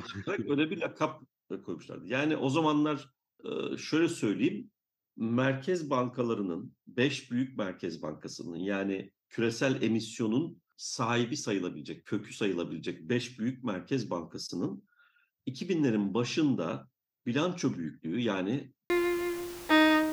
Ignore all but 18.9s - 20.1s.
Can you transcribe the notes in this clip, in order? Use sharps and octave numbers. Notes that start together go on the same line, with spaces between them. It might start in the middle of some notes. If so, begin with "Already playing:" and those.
Already playing: F4
D#4